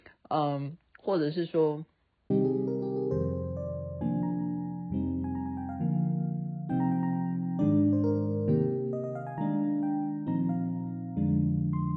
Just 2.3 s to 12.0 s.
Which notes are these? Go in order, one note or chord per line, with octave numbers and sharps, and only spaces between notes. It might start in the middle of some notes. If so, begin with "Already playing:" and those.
Already playing: C3 D#3 G3 C4 D#4 G4
G#4
A#4
G4
G#4
F2 C3 D#3 C5
D5
C3 F3 A#3 D4 G#5
A#5
F2 C3 G3 C4 D#4
G#5
A#5
G#5
G5
F5
D3 F3 A#3
C3 F3 C4 D#4 G5
A#5
G5
A#5
G#2 D#3 G#3 D4 D5
C5
A#4
C3 D#3 A#3 G4
D#5
D#5
F5
G#5
D#3 G#3 D4 A#5
G5
A#2 F3 C4 D#4 A#5
F5
F2 D3 F3 G#3 D4
C6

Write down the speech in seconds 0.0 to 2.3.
嗯，或者是说。